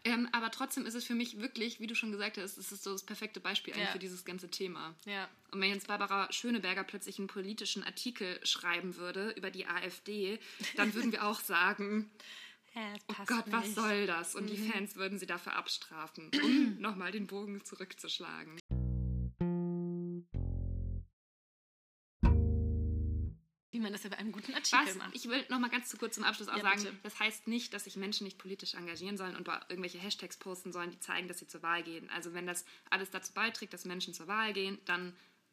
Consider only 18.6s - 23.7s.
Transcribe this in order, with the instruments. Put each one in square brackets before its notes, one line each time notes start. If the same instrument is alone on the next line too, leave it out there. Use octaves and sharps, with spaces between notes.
[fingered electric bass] B1
F3
F1
[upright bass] G#1 D#2